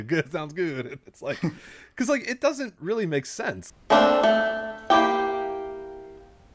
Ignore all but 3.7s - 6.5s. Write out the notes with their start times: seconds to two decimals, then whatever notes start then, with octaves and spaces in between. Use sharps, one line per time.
3.90 A3 A#3 C4 D4 A4
4.23 A3
4.90 A#3 E4 G4 G5